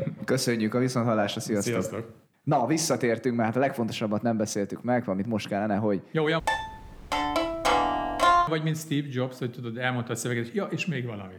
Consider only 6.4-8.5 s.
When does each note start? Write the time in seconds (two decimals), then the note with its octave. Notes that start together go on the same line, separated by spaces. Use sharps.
6.47 A5
7.12 D3 A4
7.36 E4
7.65 B2 D3 E3 A#3
8.20 F#3 C4 F4